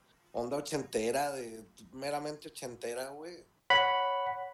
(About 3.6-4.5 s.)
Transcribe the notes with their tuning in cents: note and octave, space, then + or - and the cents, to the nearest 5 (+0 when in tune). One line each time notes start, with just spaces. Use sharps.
C#5 +0 F#5 +0 B5 +0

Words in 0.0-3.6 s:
onda ochentera, de meramente ochentera, güey.